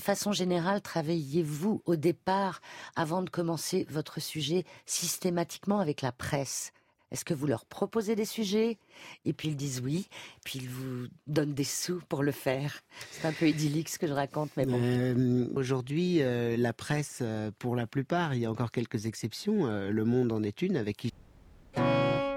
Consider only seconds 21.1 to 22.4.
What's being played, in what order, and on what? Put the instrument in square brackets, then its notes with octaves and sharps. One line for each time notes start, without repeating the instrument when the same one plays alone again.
[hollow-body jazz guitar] D2 B2 E3 [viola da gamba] C#4